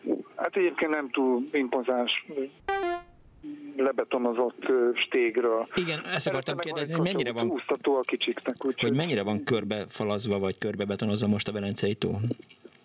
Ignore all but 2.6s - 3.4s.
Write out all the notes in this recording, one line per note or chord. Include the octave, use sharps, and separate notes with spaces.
G4
F4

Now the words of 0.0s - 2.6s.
hát egyébként nem túl impozáns,